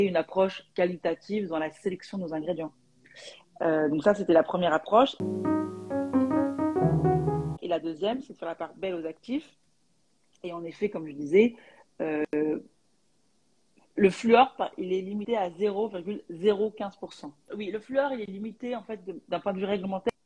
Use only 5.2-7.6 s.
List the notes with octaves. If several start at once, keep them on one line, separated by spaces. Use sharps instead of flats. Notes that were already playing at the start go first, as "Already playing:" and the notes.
Already playing: G#2 F#3
D#4
C#4
C4
D#4
C#4
D#4
F#4
D#2 C#3 E3 E4
F#4
G#4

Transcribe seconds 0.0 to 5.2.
une approche qualitative dans la sélection de nos ingrédients. Euh, donc ça, c'était la première approche.